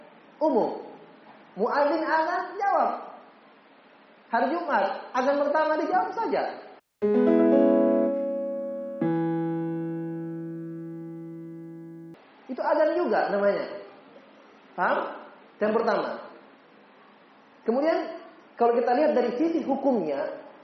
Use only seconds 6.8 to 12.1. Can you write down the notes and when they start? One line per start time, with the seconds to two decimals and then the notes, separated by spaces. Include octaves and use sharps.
7.02 G#3
7.14 B3
7.27 E4
7.39 E4
7.52 C#4
9.01 E3